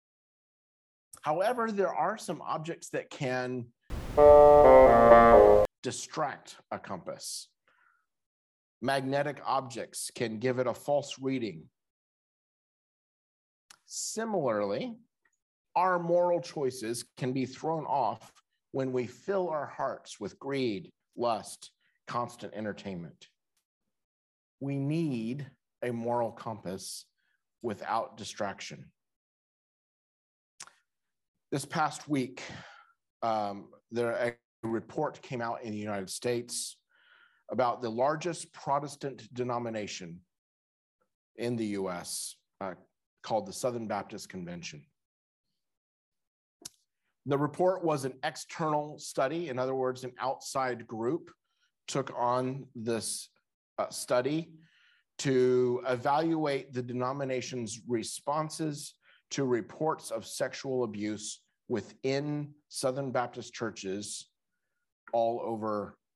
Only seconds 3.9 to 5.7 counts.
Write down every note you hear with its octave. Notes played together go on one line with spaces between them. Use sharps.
D3
C3
A#2
A#2
G#2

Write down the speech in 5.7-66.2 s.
distract a compass. Magnetic objects can give it a false reading. Similarly, our moral choices can be thrown off when we fill our hearts with greed, lust, constant entertainment. We need a moral compass without distraction. This past week, um, there a report came out in the United States about the largest Protestant denomination in the U.S. Uh, called the Southern Baptist Convention. The report was an external study. In other words, an outside group took on this uh, study to evaluate the denomination's responses to reports of sexual abuse within Southern Baptist churches all over